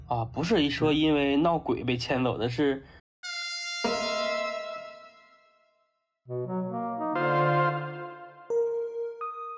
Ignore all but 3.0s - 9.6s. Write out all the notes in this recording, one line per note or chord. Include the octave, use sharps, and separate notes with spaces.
F5
A#3 D#5 E5 C6 E6
B2
F#3
A#3
D#4
D3 F4 C5
A#4
D#6